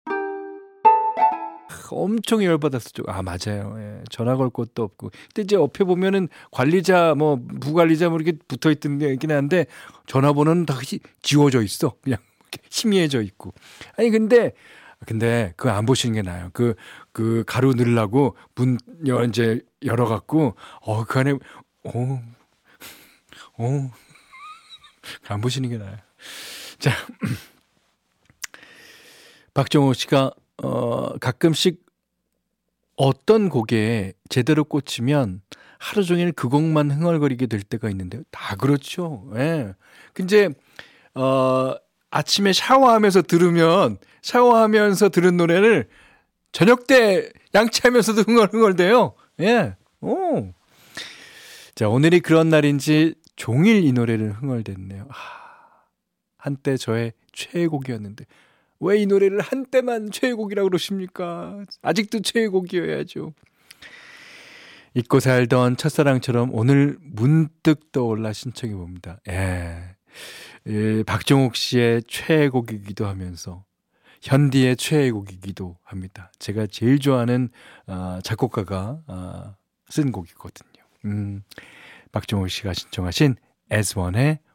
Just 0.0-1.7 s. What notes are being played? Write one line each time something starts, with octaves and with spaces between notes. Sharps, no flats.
D#4 G4
G#4 A4 B4 A5
E5 F#5 G5 A5
E4 G#5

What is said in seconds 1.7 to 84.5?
엄청 열받았었죠. 아 맞아요. 예, 전화 걸 곳도 없고. 근데 이제 옆에 보면은 관리자 뭐 부관리자 뭐 이렇게 붙어 있던 게 있긴 한데 전화번호는 다 지워져 있어. 그냥 희미해져 있고. 아니 근데 근데 그거 안 보시는 게 나아요. 그, 그 가루 넣으려고 문, 열, 이제 열어갖고, 어, 그 안에, 어, 어, 안 보시는 게 나아요. 자, 박정호 씨가, 어, 가끔씩 어떤 곡에 제대로 꽂히면 하루 종일 그 곡만 흥얼거리게 될 때가 있는데요. 다 그렇죠. 예. 네. 근데, 어, 아침에 샤워하면서 들으면 샤워하면서 들은 노래를 저녁 때 양치하면서도 흥얼흥얼대요. 예. 오. 자, 오늘이 그런 날인지 종일 이 노래를 흥얼댔네요. 하, 한때 저의 최애곡이었는데 왜 이 노래를 한때만 최애곡이라고 그러십니까? 아직도 최애곡이어야죠. 잊고 살던 첫사랑처럼 오늘 문득 떠올라 신청해 봅니다. 예. 예, 박정욱 씨의 최애곡이기도 하면서 현디의 최애곡이기도 합니다. 제가 제일 좋아하는 어, 작곡가가 어, 쓴 곡이거든요. 음, 박정욱 씨가 신청하신 S1의